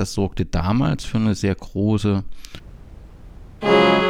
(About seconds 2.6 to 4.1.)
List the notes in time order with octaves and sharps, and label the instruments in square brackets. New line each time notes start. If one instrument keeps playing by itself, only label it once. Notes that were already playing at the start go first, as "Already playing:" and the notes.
[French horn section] C#3 F3 G#3 [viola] F#3 G#4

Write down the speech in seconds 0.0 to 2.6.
das sorgte damals für eine sehr große